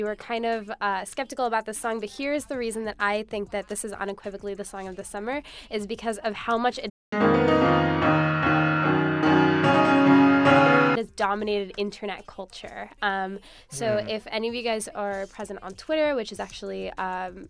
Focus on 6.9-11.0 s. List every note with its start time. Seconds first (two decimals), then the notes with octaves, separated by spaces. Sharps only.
7.12 G#3
7.20 F2 D#3 A#3
7.34 B3
7.48 D#4
7.61 F2 D#3 F4
8.02 D#2 D#3 D#4
8.43 D#2 D#3
8.83 F#2 D#3
9.23 F#2 D#3
9.63 F#2 C#3 C#4
9.74 D#4
9.85 C#4
10.04 F#2 C#3
10.45 D#2 C#3 C#4
10.66 B3